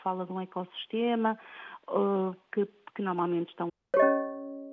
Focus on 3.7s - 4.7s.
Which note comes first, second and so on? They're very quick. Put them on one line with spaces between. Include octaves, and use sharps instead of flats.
C#5 G4 D#5 C#4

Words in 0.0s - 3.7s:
fala de um ecossistema, que que normalmente estão